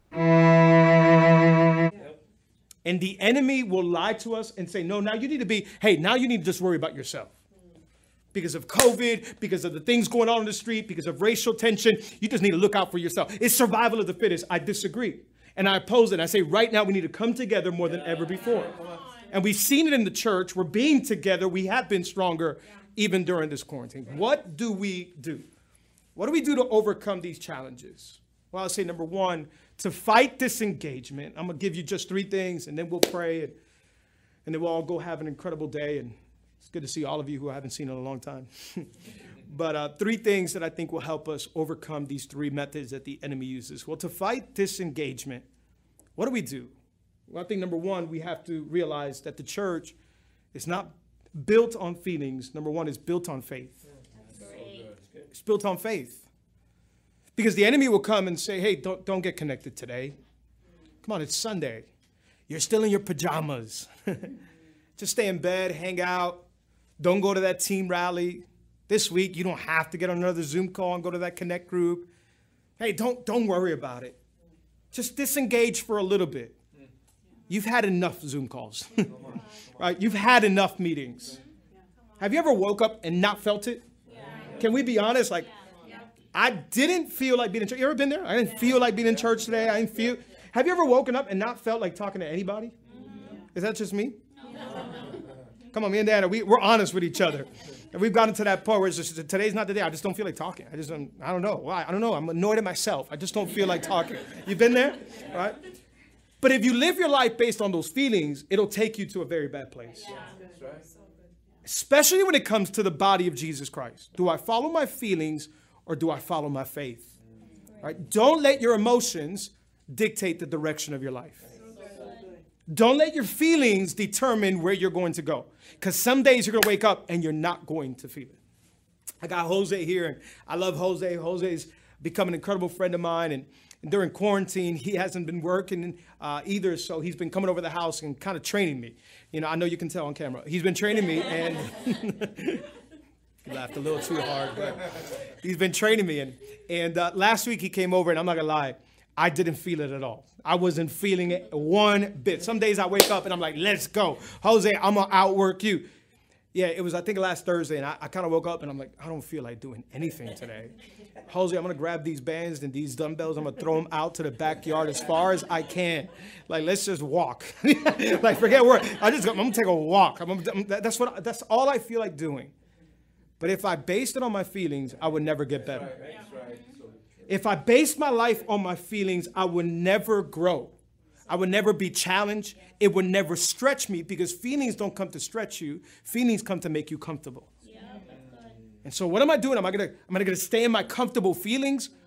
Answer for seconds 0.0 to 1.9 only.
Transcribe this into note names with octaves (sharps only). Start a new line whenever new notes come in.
E3 E4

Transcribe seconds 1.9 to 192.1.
Yep. And the enemy will lie to us and say, no, now you need to be, hey, now you need to just worry about yourself. Because of COVID, because of the things going on in the street, because of racial tension, you just need to look out for yourself. It's survival of the fittest. I disagree. And I oppose it. I say, right now, we need to come together more than ever before. And we've seen it in the church. We're being together. We have been stronger even during this quarantine. What do we do? What do we do to overcome these challenges? Well, I'll say number one, to fight disengagement. I'm going to give you just three things and then we'll pray and, and then we'll all go have an incredible day. And it's good to see all of you who I haven't seen in a long time. but uh, three things that I think will help us overcome these three methods that the enemy uses. Well, to fight disengagement, what do we do? Well, I think number one, we have to realize that the church is not built on feelings. Number one is built on faith. It's built on faith. Because the enemy will come and say, hey, don't, don't get connected today. Come on, it's Sunday. You're still in your pajamas. Just stay in bed, hang out. Don't go to that team rally. This week, you don't have to get on another Zoom call and go to that connect group. Hey, don't, don't worry about it. Just disengage for a little bit. You've had enough Zoom calls, right? You've had enough meetings. Have you ever woke up and not felt it? Can we be honest? Like, I didn't feel like being in church. You ever been there? I didn't feel like being in church today. I didn't feel. Have you ever woken up and not felt like talking to anybody? Is that just me? Come on, me and Dad, we, we're honest with each other. And we've gotten to that point where it's just, today's not the day. I just don't feel like talking. I just don't, I don't know. Why? I don't know. I'm annoyed at myself. I just don't feel like talking. You've been there? Right? But if you live your life based on those feelings, it'll take you to a very bad place. Especially when it comes to the body of Jesus Christ. Do I follow my feelings or do I follow my faith? Right? Don't let your emotions dictate the direction of your life. Don't let your feelings determine where you're going to go. Because some days you're going to wake up and you're not going to feel it. I got Jose here, and I love Jose. Jose's become an incredible friend of mine. And during quarantine, he hasn't been working uh, either, so he's been coming over the house and kind of training me. You know, I know you can tell on camera. He's been training me, and he laughed a little too hard, but he's been training me. And, and uh, last week he came over, and I'm not gonna lie, I didn't feel it at all. I wasn't feeling it one bit. Some days I wake up and I'm like, let's go. Jose, I'm gonna outwork you. Yeah, it was, I think, last Thursday, and I, I kind of woke up and I'm like, I don't feel like doing anything today. Jose, I'm gonna grab these bands and these dumbbells, I'm gonna throw them out to the backyard as far as I can. Like, let's just walk. like, forget work. I just, I'm gonna take a walk. I'm, I'm, that's, what, that's all I feel like doing. But if I based it on my feelings, I would never get better. If I based my life on my feelings, I would never grow. I would never be challenged. It would never stretch me because feelings don't come to stretch you. Feelings come to make you comfortable. Yeah, and so what am I doing? Am I gonna am I gonna stay in my comfortable feelings